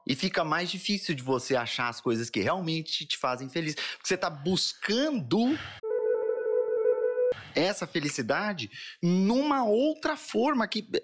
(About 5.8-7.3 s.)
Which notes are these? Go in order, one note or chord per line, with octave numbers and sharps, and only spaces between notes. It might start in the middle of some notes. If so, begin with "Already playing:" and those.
A4
B4
A4
B4
A4
B4
A4
B4
A4
B4
A4
B4
A4
B4
A4
B4